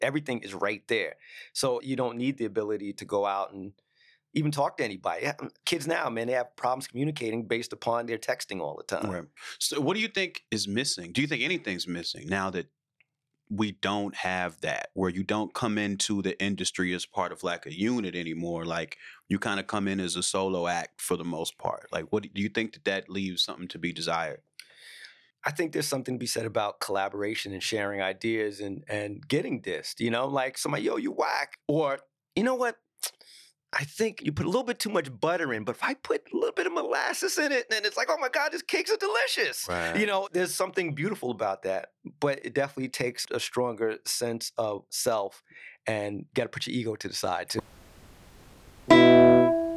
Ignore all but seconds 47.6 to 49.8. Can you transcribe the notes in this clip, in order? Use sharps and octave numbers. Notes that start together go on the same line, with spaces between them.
B2 E4